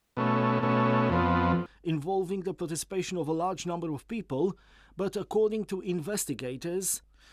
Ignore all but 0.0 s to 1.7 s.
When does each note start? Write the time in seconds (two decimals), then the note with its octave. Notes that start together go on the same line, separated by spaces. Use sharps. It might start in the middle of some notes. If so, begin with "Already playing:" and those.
0.17 B2 A3 C#4
0.62 B2 A3 C#4
1.10 F2 F3 B3